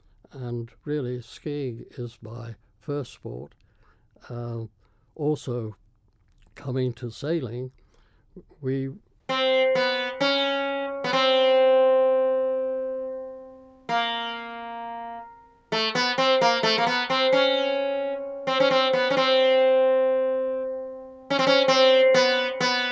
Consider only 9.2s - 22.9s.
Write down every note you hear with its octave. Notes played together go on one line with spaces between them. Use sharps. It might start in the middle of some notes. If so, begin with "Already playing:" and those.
C4
B3
C#4
B3
C4
A#3
A3
B3
C4
A#3
A3
A#3
B3
C4
C#4
C4
C#4
C4
B3
C#4
C4
C#4
C4
C#4
C4
B3
B3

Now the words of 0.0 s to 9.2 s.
And really, skiing is my first sport. Um, also, coming to sailing, we